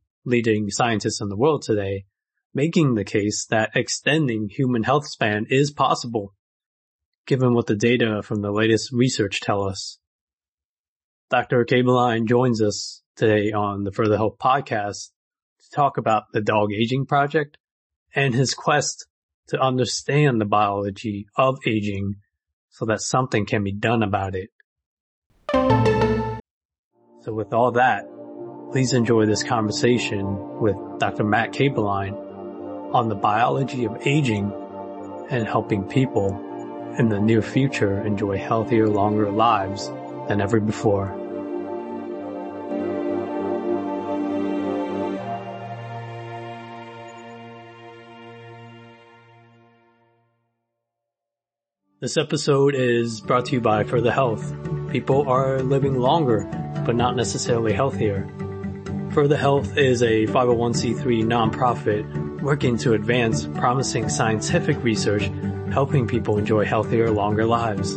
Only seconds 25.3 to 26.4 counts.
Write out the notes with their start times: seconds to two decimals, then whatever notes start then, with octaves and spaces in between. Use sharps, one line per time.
25.49 D5
25.54 C2 C4 C5
25.70 A#2 A3 A4 A5
25.85 C2 A4 A5
26.01 A#2 A3 A4 A5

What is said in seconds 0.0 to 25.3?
leading scientists in the world today, making the case that extending human health span is possible, given what the data from the latest research tell us. Dr. Kaeberlein joins us today on the Further Health podcast to talk about the Dog Aging Project and his quest to understand the biology of aging so that something can be done about it.